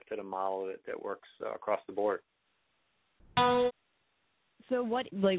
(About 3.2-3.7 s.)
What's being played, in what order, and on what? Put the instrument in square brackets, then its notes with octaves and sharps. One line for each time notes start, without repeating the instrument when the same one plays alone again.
[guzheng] B3